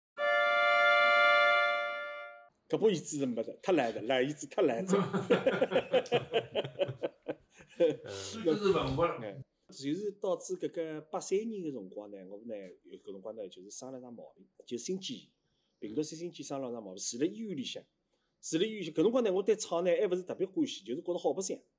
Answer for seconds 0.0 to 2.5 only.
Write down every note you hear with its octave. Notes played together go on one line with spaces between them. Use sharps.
D5 F5